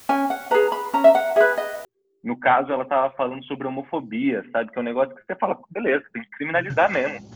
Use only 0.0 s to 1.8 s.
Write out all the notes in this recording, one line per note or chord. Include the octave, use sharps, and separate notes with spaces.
C#4 G#5
F#5
G#4 B4 A#5
B5
C#4 A#5
E5
F#5
G#4 B4 E5
D#5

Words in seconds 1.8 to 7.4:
No caso, ela estava falando sobre homofobia, sabe? Que é um negócio que você fala, beleza, tem que criminalizar mesmo,